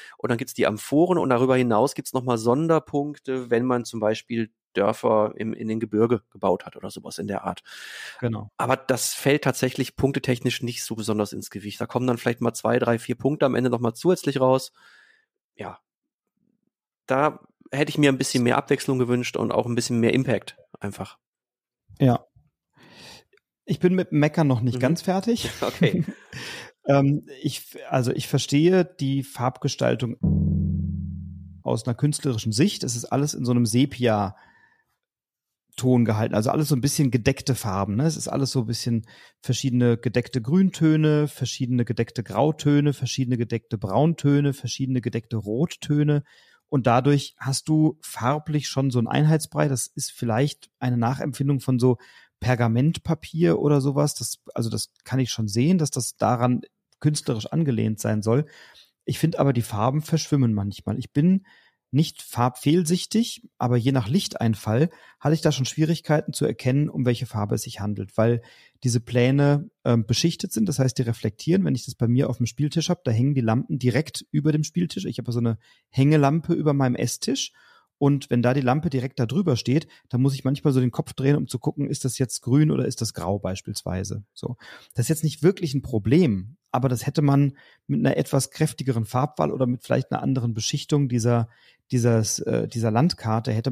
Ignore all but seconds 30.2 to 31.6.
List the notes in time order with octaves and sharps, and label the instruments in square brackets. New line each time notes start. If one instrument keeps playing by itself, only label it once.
[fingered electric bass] F2 D#3 G3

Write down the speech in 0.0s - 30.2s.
Und dann gibt's die Amphoren und darüber hinaus gibt's nochmal Sonderpunkte, wenn man zum Beispiel Dörfer im, in den Gebirge gebaut hat oder sowas in der Art. Genau. Aber das fällt tatsächlich punktetechnisch nicht so besonders ins Gewicht. Da kommen dann vielleicht mal zwei, drei, vier Punkte am Ende nochmal zusätzlich raus. Ja. Da hätte ich mir ein bisschen mehr Abwechslung gewünscht und auch ein bisschen mehr Impact einfach. Ja. Ich bin mit Meckern noch nicht mhm. ganz fertig. Okay. ähm, ich, also ich verstehe die Farbgestaltung